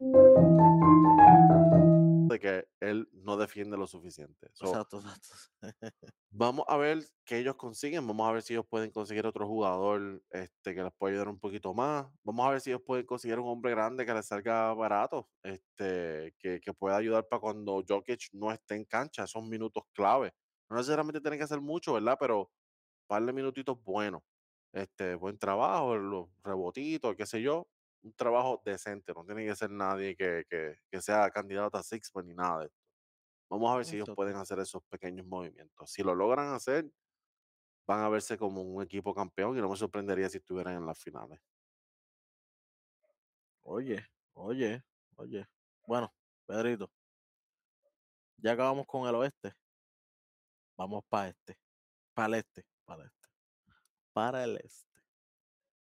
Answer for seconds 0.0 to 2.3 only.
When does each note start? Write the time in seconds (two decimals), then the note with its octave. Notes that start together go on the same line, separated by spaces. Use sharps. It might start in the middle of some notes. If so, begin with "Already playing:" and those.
Already playing: C4
0.14 C5
0.35 E3 D#5
0.59 A5
0.81 D#4 C6
1.04 A5
1.18 G#5
1.27 E3 F#5
1.50 E5
1.72 E3 D#5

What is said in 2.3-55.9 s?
de que él no defiende lo suficiente. So, Exacto, exacto. Vamos a ver qué ellos consiguen. Vamos a ver si ellos pueden conseguir otro jugador este, que les pueda ayudar un poquito más. Vamos a ver si ellos pueden conseguir un hombre grande que les salga barato, este, que, que pueda ayudar para cuando Jokic no esté en cancha, esos minutos clave. No necesariamente tienen que hacer mucho, ¿verdad? Pero par de minutitos buenos. Este, buen trabajo, los rebotitos, qué sé yo. Un trabajo decente. No tiene que ser nadie que, que, que sea candidato a Sixman ni nada de esto. Vamos a ver si ellos pueden hacer esos pequeños movimientos. Si lo logran hacer, van a verse como un equipo campeón y no me sorprendería si estuvieran en las finales. Oye, oye, oye. Bueno, Pedrito, ya acabamos con el oeste. Vamos para este. Para el este. Para el este. Para el este.